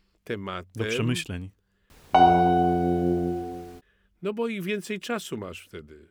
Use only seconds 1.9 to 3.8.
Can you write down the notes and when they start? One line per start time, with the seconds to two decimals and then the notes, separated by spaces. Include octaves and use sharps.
2.15 F2 F#5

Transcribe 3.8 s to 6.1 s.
No bo i więcej czasu masz wtedy.